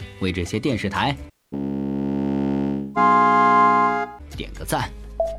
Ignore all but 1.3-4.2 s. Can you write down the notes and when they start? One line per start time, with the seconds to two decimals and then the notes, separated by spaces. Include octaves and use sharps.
1.52 C#2
2.96 B1 G#4 F5 C6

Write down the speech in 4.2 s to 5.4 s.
点个赞。